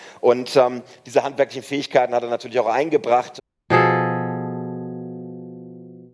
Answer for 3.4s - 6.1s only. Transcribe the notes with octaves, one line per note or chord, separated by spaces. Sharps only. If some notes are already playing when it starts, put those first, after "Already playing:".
B2 F3 G#4 A4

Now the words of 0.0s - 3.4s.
Und ähm, diese handwerklichen Fähigkeiten hat er natürlich auch eingebracht.